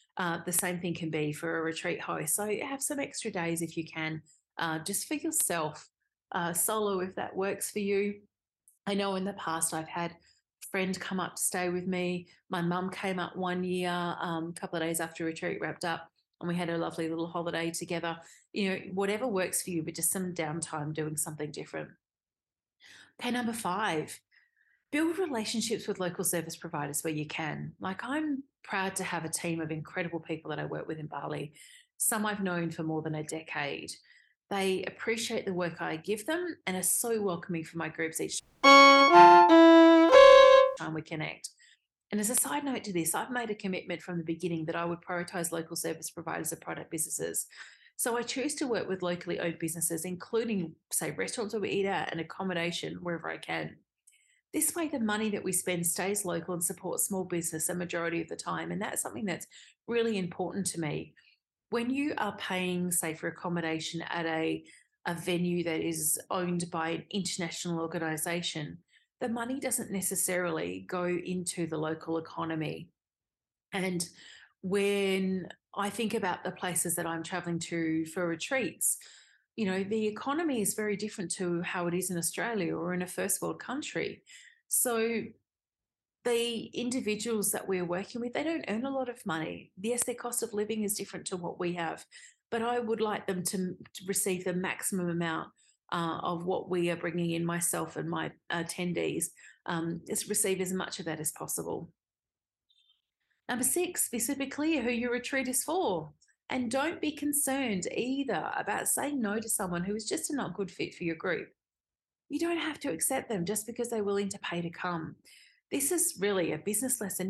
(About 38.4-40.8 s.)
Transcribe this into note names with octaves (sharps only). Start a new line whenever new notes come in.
C#4 C#6
F4 A5
E4
C5 C#5